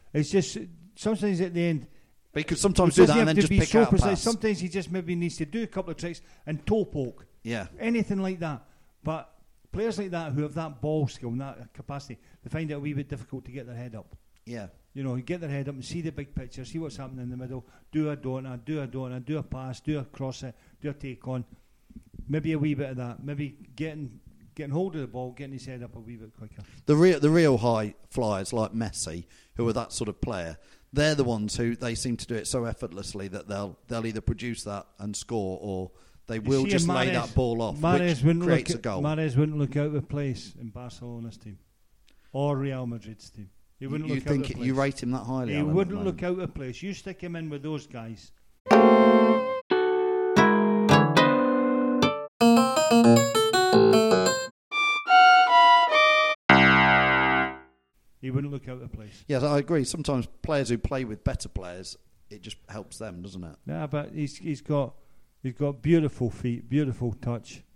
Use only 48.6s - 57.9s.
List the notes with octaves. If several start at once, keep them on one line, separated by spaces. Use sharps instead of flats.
C#3 A3 A#3 F#4 G4 C5
F#4 A4
G#3 E4 F#4 A#4
D3 E3 C#5
B3 D4 B4 C5 D#5
A4 D5
A#3
C4
D#4
A#3
A#2
C#5
A4
F#4
A1
A3
F#2
C5
D6
F#5 F6
F5 B5
D#5 D6
C2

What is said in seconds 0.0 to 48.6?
It's just sometimes at the end. But he could sometimes do that and then just pick so out precise. pass. Sometimes he just maybe needs to do a couple of tricks and toe poke. Yeah. anything like that. But players like that who have that ball skill and that capacity, they find it a wee bit difficult to get their head up. Yeah. You know, get their head up and see the big picture, see what's happening in the middle, do a donut, do a donut, do a pass, do a cross it, do a take on. Maybe a wee bit of that. Maybe getting getting hold of the ball, getting his head up a wee bit quicker. The real, the real high flyers like Messi, who are that sort of player, they're the ones who they seem to do it so effortlessly that they'll they'll either produce that and score, or they You will just lay that ball off, Mahrez which wouldn't creates look a goal. Mahrez wouldn't look out of place in Barcelona's team or Real Madrid's team. He wouldn't you look think out of place. you rate him that highly? He Alan, wouldn't look out of place. You stick him in with those guys,